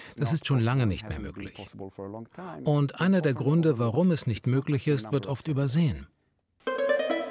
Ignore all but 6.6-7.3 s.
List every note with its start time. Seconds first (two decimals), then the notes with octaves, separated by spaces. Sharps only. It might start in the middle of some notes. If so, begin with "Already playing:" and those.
6.67 C5
6.78 C#5
6.89 D5
6.99 D#5
7.10 E4 E5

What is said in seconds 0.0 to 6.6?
Das ist schon lange nicht mehr möglich. Und einer der Gründe, warum es nicht möglich ist, wird oft übersehen.